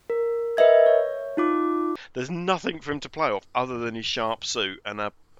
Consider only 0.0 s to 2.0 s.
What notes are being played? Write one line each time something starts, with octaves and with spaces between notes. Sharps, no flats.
A#4
A#4 B4 D#5 E5 G#6
C#5
D#4 F4 D6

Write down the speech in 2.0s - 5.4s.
There's nothing for him to play off other than his sharp suit and a